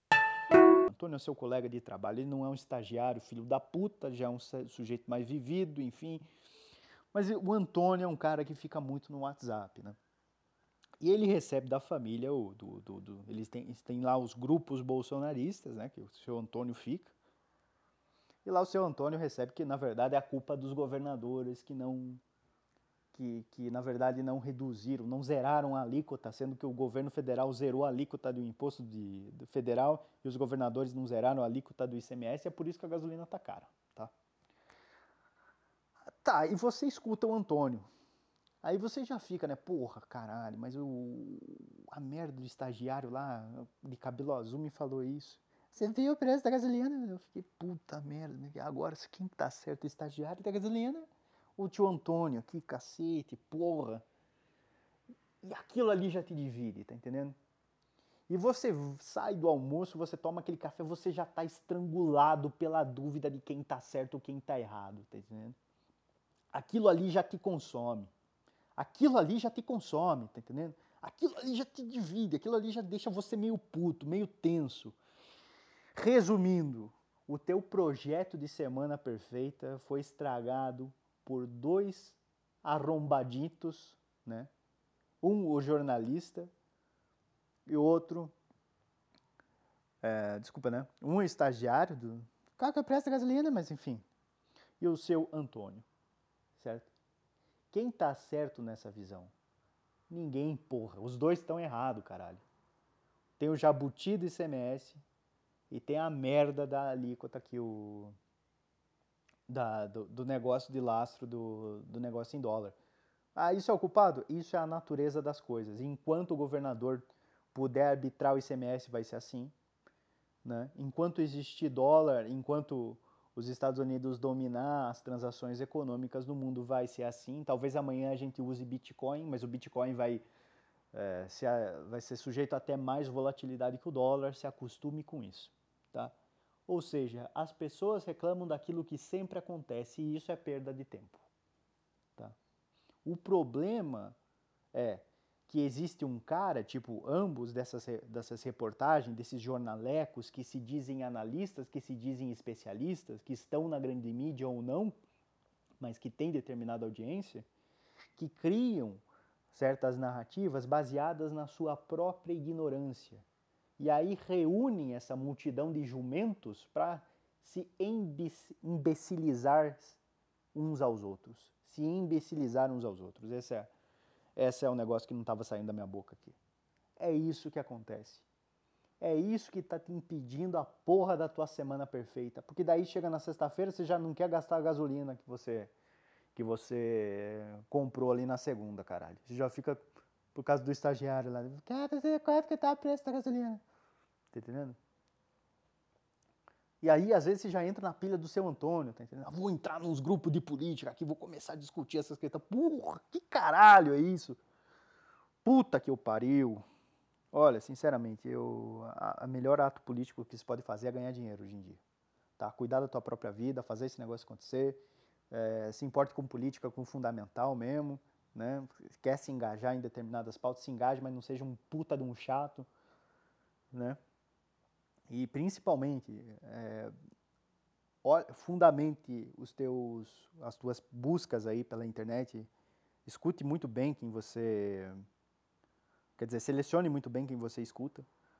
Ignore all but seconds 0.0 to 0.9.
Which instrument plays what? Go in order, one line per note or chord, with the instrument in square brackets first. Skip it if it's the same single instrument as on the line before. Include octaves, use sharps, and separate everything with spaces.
[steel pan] A5
[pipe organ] E4 [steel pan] F#4 E5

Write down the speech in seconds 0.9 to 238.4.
Antônio é seu colega de trabalho, ele não é um estagiário, filho da puta, já é um sujeito mais vivido, enfim. Mas o Antônio é um cara que fica muito no WhatsApp, né? E ele recebe da família, o, do, do, do, eles, têm, têm lá os grupos bolsonaristas, né, que o seu Antônio fica. E lá o seu Antônio recebe que, na verdade, é a culpa dos governadores que não. Que, que, na verdade, não reduziram, não zeraram a alíquota, sendo que o governo federal zerou a alíquota do imposto de, federal e os governadores não zeraram a alíquota do ICMS, é por isso que a gasolina está cara. Tá? tá, e você escuta o Antônio, Aí você já fica, né? Porra, caralho, mas o, a merda do estagiário lá, de cabelo azul, me falou isso. Você viu o preço da gasolina? Eu fiquei, puta merda, né? agora quem tá certo, o estagiário da gasolina? O tio Antônio, que cacete, porra. E aquilo ali já te divide, tá entendendo? E você sai do almoço, você toma aquele café, você já tá estrangulado pela dúvida de quem tá certo ou quem tá errado, tá entendendo? Aquilo ali já te consome. Aquilo ali já te consome, tá entendendo? Aquilo ali já te divide, aquilo ali já deixa você meio puto, meio tenso. Resumindo, o teu projeto de semana perfeita foi estragado por dois arrombaditos, né? Um, o jornalista, e outro, é, desculpa, né? Um estagiário do cara que presta gasolina, mas enfim, e o seu Antônio, certo? Quem tá certo nessa visão? Ninguém, porra. Os dois estão errados, caralho. Tem o jabuti do ICMS e tem a merda da alíquota que o. Da, do, do, negócio de lastro do, do negócio em dólar. Ah, isso é o culpado? Isso é a natureza das coisas. Enquanto o governador puder arbitrar o ICMS, vai ser assim. Né? Enquanto existir dólar, enquanto os Estados Unidos dominar as transações econômicas no mundo vai ser assim. Talvez amanhã a gente use Bitcoin, mas o Bitcoin vai, é, se, vai ser sujeito a até mais volatilidade que o dólar, se acostume com isso. Tá? Ou seja, as pessoas reclamam daquilo que sempre acontece e isso é perda de tempo. Tá? O problema é que existe um cara, tipo ambos dessas, dessas reportagens, desses jornalecos que se dizem analistas, que se dizem especialistas, que estão na grande mídia ou não, mas que têm determinada audiência, que criam certas narrativas baseadas na sua própria ignorância. E aí reúnem essa multidão de jumentos para se imbecilizar uns aos outros. Se imbecilizar uns aos outros. Essa é esse é um negócio que não estava saindo da minha boca aqui. É isso que acontece. É isso que está te impedindo a porra da tua semana perfeita. Porque daí chega na sexta-feira, você já não quer gastar a gasolina que você que você comprou ali na segunda, caralho. Você já fica por causa do estagiário lá. Cara, quanto que tá o preço da gasolina? Tá entendendo? E aí, às vezes, você já entra na pilha do seu Antônio, tá entendendo? Ah, vou entrar nos grupos de política aqui, vou começar a discutir essas questões. Porra, que caralho é isso? Puta que eu pariu. Olha, sinceramente, eu, a, a, melhor ato político que se pode fazer é ganhar dinheiro hoje em dia. Tá? Cuidar da tua própria vida, fazer esse negócio acontecer. É, se importe com política, com fundamental mesmo. Né? Quer se engajar em determinadas pautas, se engaje, mas não seja um puta de um chato. Né? E principalmente, é, fundamente os teus, as tuas buscas aí pela internet, escute muito bem quem você, quer dizer, selecione muito bem quem você escuta,